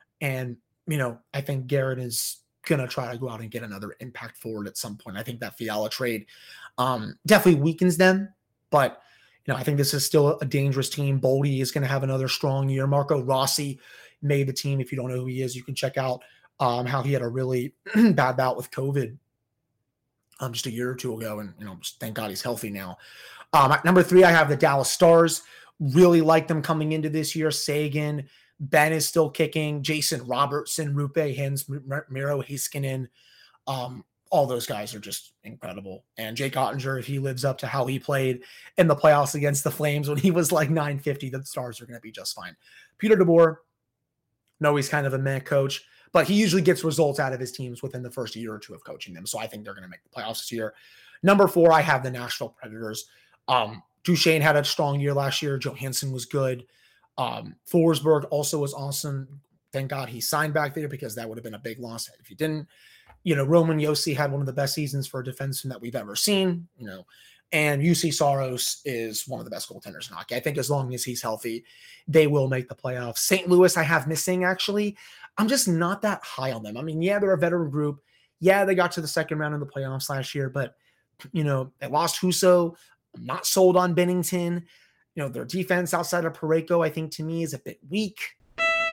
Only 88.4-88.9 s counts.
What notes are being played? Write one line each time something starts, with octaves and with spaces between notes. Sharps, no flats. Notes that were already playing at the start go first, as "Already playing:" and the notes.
E5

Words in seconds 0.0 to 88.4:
And, you know, I think Garrett is going to try to go out and get another impact forward at some point. I think that Fiala trade um, definitely weakens them. But, you know, I think this is still a dangerous team. Boldy is going to have another strong year. Marco Rossi made the team. If you don't know who he is, you can check out um, how he had a really bad bout with COVID um, just a year or two ago, and you know, thank God he's healthy now. Um, at number three, I have the Dallas Stars. Really like them coming into this year. Seguin, Ben is still kicking. Jason Robertson, Roope Hintz, Miro Heiskanen. Um, all those guys are just incredible. And Jake Oettinger, if he lives up to how he played in the playoffs against the Flames when he was like 950, the Stars are going to be just fine. Peter DeBoer, no, he's kind of a meh coach but he usually gets results out of his teams within the first year or two of coaching them. So I think they're going to make the playoffs this year. Number four, I have the Nashville Predators. Um, Duchene had a strong year last year. Johansson was good. Um, Forsberg also was awesome. Thank God he signed back there because that would have been a big loss if he didn't. You know, Roman Josi had one of the best seasons for a defenseman that we've ever seen. You know, and Juuse Saros is one of the best goaltenders in hockey. I think as long as he's healthy, they will make the playoffs. St. Louis, I have missing actually. I'm just not that high on them. I mean, yeah, they're a veteran group. Yeah, they got to the second round of the playoffs last year, but you know, they lost Husso. I'm not sold on Binnington. You know, their defense outside of Parayko, I think to me is a bit weak.